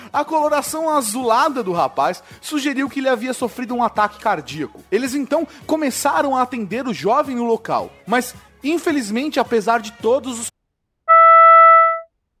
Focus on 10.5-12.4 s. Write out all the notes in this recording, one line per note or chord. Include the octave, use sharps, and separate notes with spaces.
E5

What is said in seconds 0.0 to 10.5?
A coloração azulada do rapaz sugeriu que ele havia sofrido um ataque cardíaco. Eles então começaram a atender o jovem no local, mas infelizmente, apesar de todos os